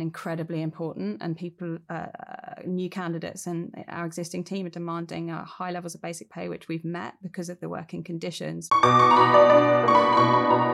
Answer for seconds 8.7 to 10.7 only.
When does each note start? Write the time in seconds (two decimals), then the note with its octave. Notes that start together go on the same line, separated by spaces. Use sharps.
8.71 C#6
8.83 B2 D6
8.99 C#6
9.11 A#5
9.17 B2 B5
9.34 D5
9.50 D4 D5
9.83 A#3 C#6
9.95 B5
10.13 B5
10.17 B2 C#6
10.33 B5
10.50 B2 A#5